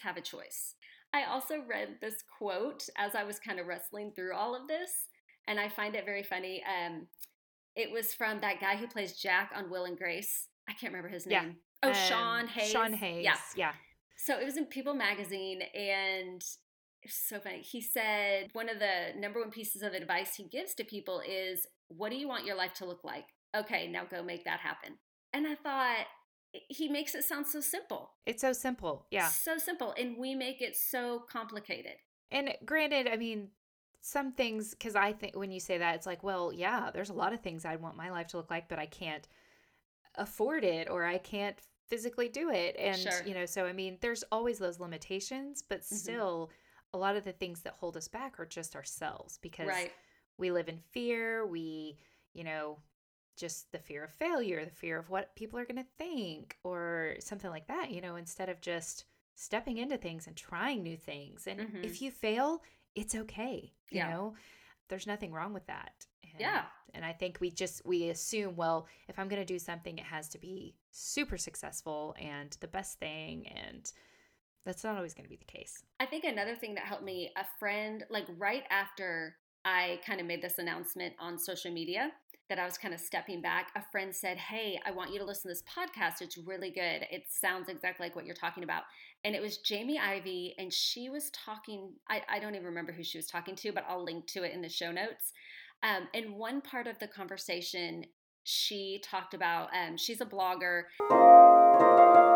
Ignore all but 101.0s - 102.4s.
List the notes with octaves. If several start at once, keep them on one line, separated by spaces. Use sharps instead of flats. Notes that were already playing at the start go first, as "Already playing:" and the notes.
Already playing: G#4 A#4
A#3 C#4 F4 C5 D#5
C#5
A#3 F4 C5 D#5
D#5
C#5 F5
C#5 F5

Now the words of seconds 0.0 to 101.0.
have a choice. I also read this quote as i was kind of wrestling through all of this and i find it very funny um, it was from that guy who plays jack on will and grace. I can't remember his name. Yeah. oh um, sean hayes? Sean hayes. Yeah. Yeah. So it was in people magazine and so funny. He said one of the number one pieces of advice he gives to people is, What do you want your life to look like? Okay, now go make that happen. And I thought, he makes it sound so simple. It's so simple. Yeah. So simple. And we make it so complicated. And granted, I mean, some things, because I think when you say that, it's like, well, yeah, there's a lot of things I'd want my life to look like, but I can't afford it or I can't physically do it. And, sure. you know, so I mean, there's always those limitations, but mm-hmm. A lot of the things that hold us back are just ourselves because right. we live in fear. We, you know, just the fear of failure, the fear of what people are going to think, or something like that, you know, instead of just stepping into things and trying new things. And mm-hmm. if you fail, it's okay. You yeah. know, there's nothing wrong with that. And, yeah. And I think we just, we assume, well, if I'm going to do something, it has to be super successful and the best thing. And, that's not always going to be the case. I think another thing that helped me, a friend, like right after I kind of made this announcement on social media that I was kind of stepping back, a friend said, Hey, I want you to listen to this podcast. It's really good. It sounds exactly like what you're talking about. And it was Jamie Ivey, and she was talking, I, I don't even remember who she was talking to, but I'll link to it in the show notes. Um, and one part of the conversation, she talked about um, she's a blogger